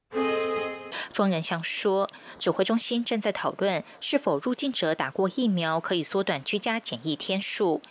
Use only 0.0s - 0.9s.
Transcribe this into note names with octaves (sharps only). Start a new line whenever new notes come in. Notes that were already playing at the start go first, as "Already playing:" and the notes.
C4 G#4 A4 D#5